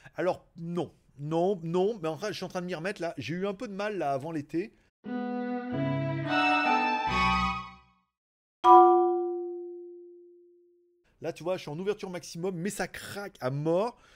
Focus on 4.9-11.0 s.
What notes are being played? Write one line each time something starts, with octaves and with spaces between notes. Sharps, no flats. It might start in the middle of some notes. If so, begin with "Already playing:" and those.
G#3 B3
G#2 C#3 E4
D4 D#4 E5 F#5 E6
B3 A4 G5 A5
C2 B2 F#3 B5 C#6 D#6
F4 F#5 B5 D6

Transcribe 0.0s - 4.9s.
Alors, non. Non, non, mais en fait, je suis en train de m'y remettre là. J'ai eu un peu de mal là avant l'été.